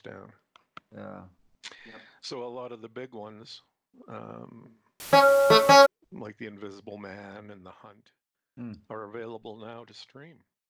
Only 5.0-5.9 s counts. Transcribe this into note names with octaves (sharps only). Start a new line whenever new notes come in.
C#4
A3
C#4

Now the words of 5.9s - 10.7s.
like The Invisible Man and The Hunt, mm. are available now to stream.